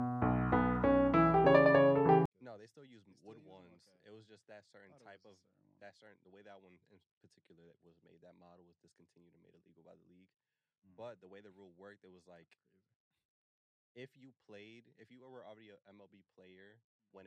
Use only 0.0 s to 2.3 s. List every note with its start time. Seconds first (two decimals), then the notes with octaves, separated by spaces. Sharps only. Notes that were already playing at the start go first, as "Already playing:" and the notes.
Already playing: B2
0.22 B1
0.52 B1 B3
0.83 B1 C#4
1.14 E3 E4
1.34 G4
1.44 C#3 C#5
1.54 D5
1.66 D5
1.74 C#3 C#5
1.95 A4
2.05 E3 G4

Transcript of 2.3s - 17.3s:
No, they still use They still wood use ones. Okay. It was just that certain type of certain that certain the way that one in particular that was made. That model was discontinued and made illegal by the league. Mm. But the way the rule worked, it was like if you played, if you were already a MLB player when